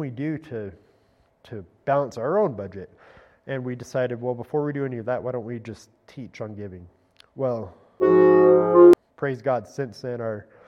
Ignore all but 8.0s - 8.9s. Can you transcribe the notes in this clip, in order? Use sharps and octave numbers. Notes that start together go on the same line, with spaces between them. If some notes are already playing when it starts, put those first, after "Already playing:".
G#2 F3 F#4
F4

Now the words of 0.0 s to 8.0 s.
we do to to balance our own budget? And we decided, well, before we do any of that, why don't we just teach on giving? Well,